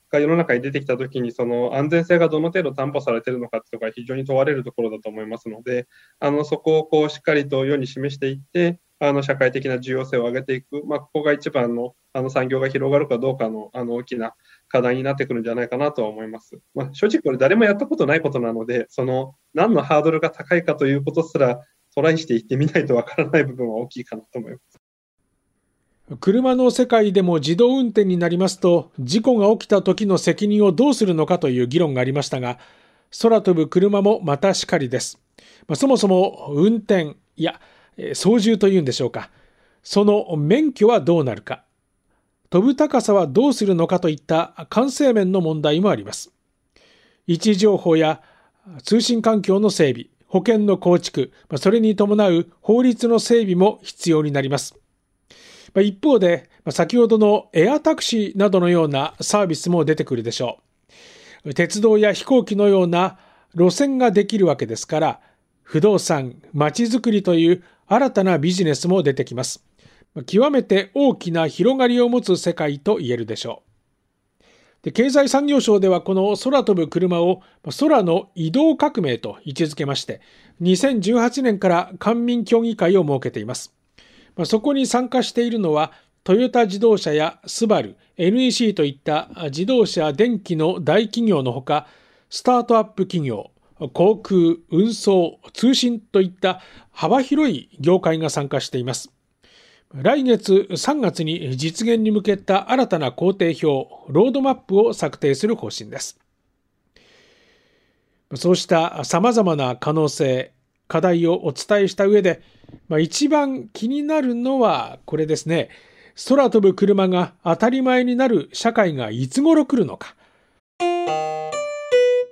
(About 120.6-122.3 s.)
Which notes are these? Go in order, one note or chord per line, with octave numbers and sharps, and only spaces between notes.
F4
D#3
D5
B4